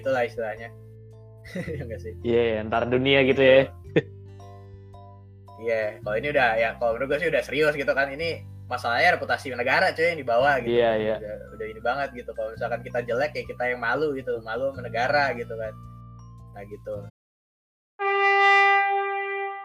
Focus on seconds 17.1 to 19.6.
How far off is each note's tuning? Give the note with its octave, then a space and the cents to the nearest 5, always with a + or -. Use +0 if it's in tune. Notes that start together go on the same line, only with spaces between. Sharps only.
G4 +20
G4 +15